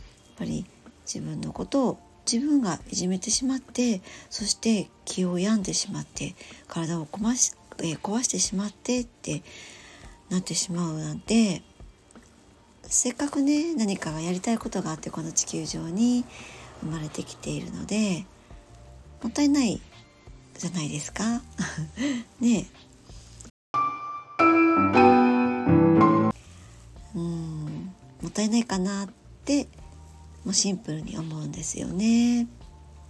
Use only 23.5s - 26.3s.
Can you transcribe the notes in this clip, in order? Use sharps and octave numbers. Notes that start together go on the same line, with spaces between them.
D6
E4 E6 D7
G2
B3 F#4 G5 A5 D#7
G2 E3
A2 C6